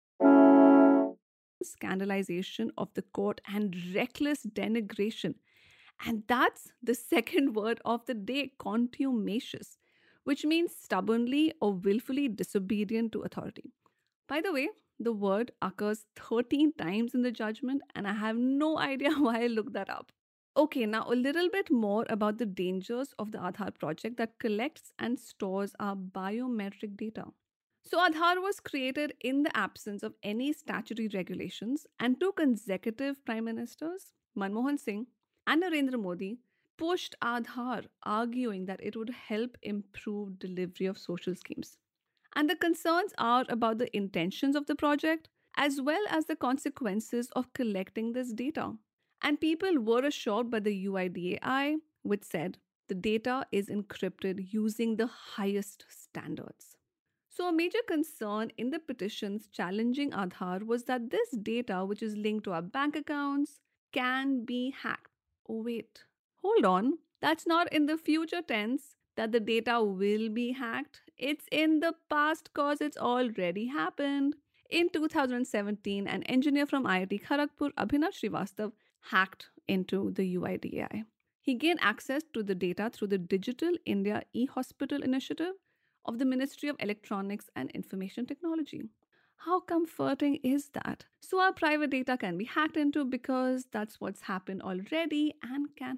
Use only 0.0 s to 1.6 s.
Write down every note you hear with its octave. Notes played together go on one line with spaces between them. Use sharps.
F#3 A3 C#4 E4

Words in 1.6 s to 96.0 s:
scandalization of the court and reckless denigration. And that's the second word of the day contumacious, which means stubbornly or willfully disobedient to authority. By the way, the word occurs 13 times in the judgment, and I have no idea why I looked that up. Okay, now a little bit more about the dangers of the Aadhaar project that collects and stores our biometric data. So, Aadhaar was created in the absence of any statutory regulations, and two consecutive prime ministers, Manmohan Singh and Narendra Modi, pushed Aadhaar, arguing that it would help improve delivery of social schemes. And the concerns are about the intentions of the project as well as the consequences of collecting this data. And people were assured by the UIDAI, which said the data is encrypted using the highest standards. So, a major concern in the petitions challenging Aadhaar was that this data, which is linked to our bank accounts, can be hacked. Oh, wait, hold on. That's not in the future tense that the data will be hacked. It's in the past because it's already happened. In 2017, an engineer from IIT Kharagpur, Abhinav Srivastav, hacked into the UIDAI. He gained access to the data through the Digital India e-Hospital initiative of the Ministry of Electronics and Information Technology. How comforting is that? So, our private data can be hacked into because that's what's happened already and can